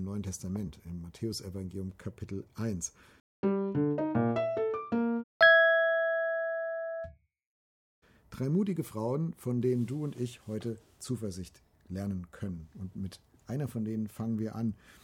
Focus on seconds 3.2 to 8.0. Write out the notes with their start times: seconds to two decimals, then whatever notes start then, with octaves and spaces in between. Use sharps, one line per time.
3.43 G3
3.75 D3
3.98 D#4
4.15 A#2
4.36 E5
4.57 A4
4.74 D6
4.92 A#3
5.41 E5 G#6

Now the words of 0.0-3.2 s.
Neuen Testament, im Matthäusevangelium Kapitel 1.